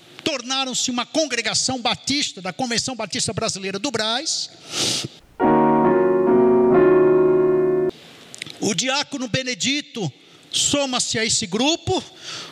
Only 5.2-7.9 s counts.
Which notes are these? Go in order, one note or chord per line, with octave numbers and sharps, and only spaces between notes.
D#3 A#3 C#4 F#4 A#4
F#3 C#4 F4 A#4
C3 F#3 A#3
D#3 F#3 C#4 F4